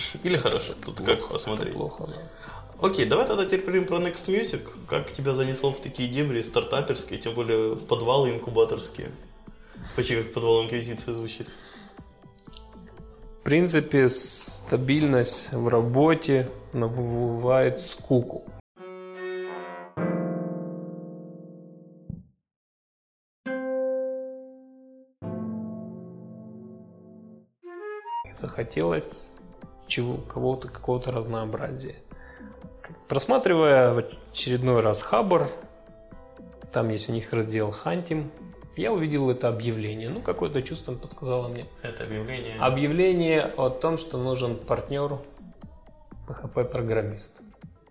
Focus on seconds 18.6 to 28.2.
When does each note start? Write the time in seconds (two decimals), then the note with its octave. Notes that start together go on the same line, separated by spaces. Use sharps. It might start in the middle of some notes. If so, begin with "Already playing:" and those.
18.77 F#3
19.15 F#4
19.47 F2
19.97 D#3 F3 G3 A3 A#3 E4
23.46 C4 G6
25.22 G#2 B2 F3 A3
27.64 F4
27.79 G#4
28.05 A#5